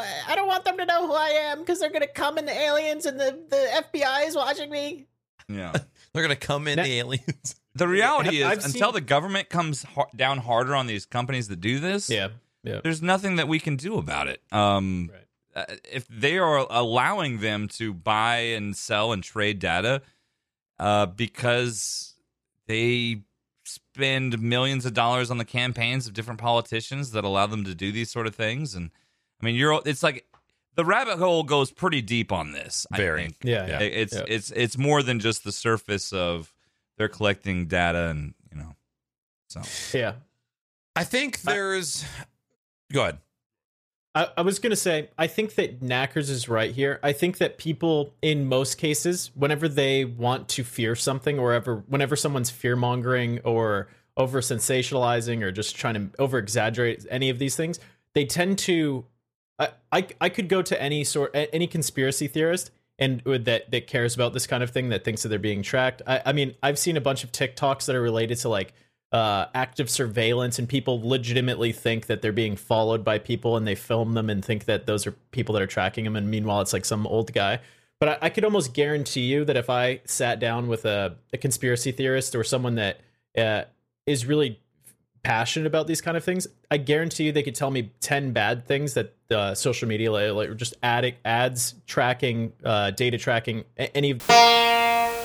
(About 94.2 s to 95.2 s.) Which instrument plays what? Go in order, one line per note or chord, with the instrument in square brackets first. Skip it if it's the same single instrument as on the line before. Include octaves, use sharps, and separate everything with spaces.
[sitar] A#3